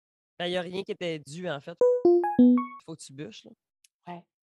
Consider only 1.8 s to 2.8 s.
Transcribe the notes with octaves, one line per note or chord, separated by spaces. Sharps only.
B4
F4
G#5
B3
C#6